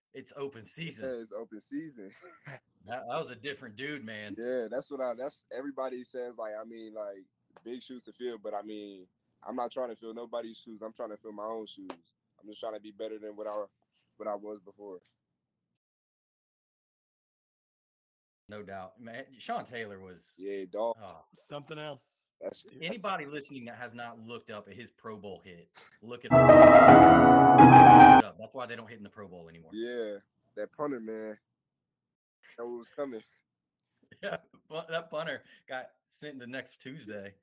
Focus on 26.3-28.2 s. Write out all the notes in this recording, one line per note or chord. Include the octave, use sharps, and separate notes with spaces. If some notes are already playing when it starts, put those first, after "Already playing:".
Already playing: E2 C3 D#3 E5
D#5
E5
F5
E2 C#3 E3 F#5
E2 C3 D#3 G#5
G5
F#5
G5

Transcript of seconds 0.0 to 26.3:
It's open season. yeah, it's open season. That, that was a different dude, man. Yeah, that's what I. That's everybody says. Like, I mean, like big shoes to fill, but I mean, I'm not trying to fill nobody's shoes. I'm trying to fill my own shoes. I'm just trying to be better than what I what I was before. No doubt, man. Sean Taylor was. Yeah, dog. Oh, Something else. That's anybody listening that has not looked up at his Pro Bowl hit, look it